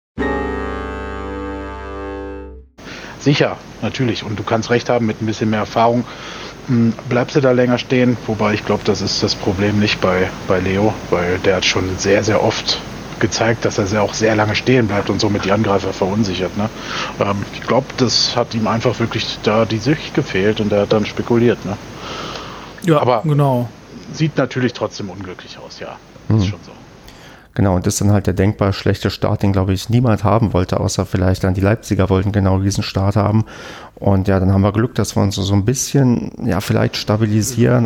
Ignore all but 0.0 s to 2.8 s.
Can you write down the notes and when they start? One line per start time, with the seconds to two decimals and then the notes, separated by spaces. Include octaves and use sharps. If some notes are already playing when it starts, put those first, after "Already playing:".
0.18 C2 G2 B3 C#4 G#4 A4 A#6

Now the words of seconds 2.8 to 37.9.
sicher, natürlich. Und du kannst recht haben, mit ein bisschen mehr Erfahrung hm, bleibst du da länger stehen. Wobei ich glaube, das ist das Problem nicht bei, bei Leo, weil der hat schon sehr, sehr oft gezeigt, dass er auch sehr lange stehen bleibt und somit die Angreifer verunsichert. Ne? Ähm, ich glaube, das hat ihm einfach wirklich da die Sicht gefehlt und er hat dann spekuliert. Ne? Ja, aber genau. Sieht natürlich trotzdem unglücklich aus, ja. Mhm. Ist schon so. Genau, und das ist dann halt der denkbar schlechte Start, den, glaube ich, niemand haben wollte, außer vielleicht dann die Leipziger wollten genau diesen Start haben. Und ja, dann haben wir Glück, dass wir uns so ein bisschen, ja, vielleicht stabilisieren,